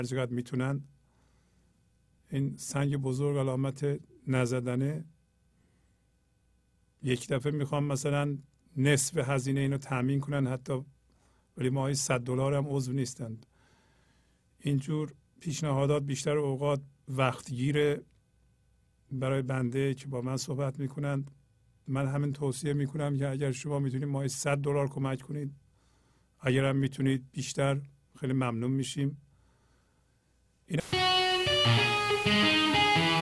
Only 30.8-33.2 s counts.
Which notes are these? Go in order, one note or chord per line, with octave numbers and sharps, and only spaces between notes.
F#4
D5
A#2
G#4
G#3
D#4
G#4
E3